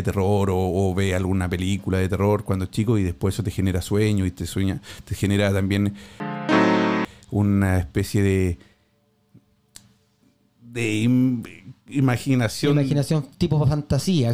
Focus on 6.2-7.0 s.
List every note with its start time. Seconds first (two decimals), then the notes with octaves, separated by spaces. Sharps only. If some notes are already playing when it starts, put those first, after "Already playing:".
Already playing: D3 F3 G#3
6.49 A2 F#3 A3 C4 D#4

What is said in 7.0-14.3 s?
una especie de de im- imaginación Imaginación tipo fantasía.